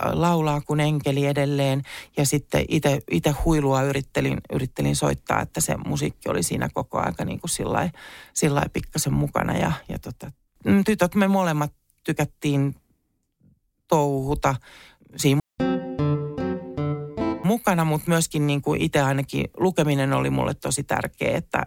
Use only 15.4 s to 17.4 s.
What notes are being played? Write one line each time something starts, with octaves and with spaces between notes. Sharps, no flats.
F#3 C4
D3
F#3 C4
D3
A3 C4 E4